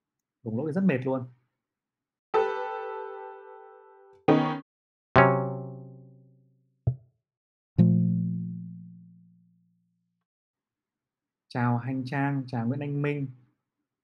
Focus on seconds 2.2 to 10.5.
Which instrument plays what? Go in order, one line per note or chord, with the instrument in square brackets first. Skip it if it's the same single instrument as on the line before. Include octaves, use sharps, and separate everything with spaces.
[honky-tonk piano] G4 A4 B4
D#3 B3 C#4 D#4
[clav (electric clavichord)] C3 F#3 C#4
[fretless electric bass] A#2 F3 A3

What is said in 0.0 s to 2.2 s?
Gồng lỗ thì rất mệt luôn.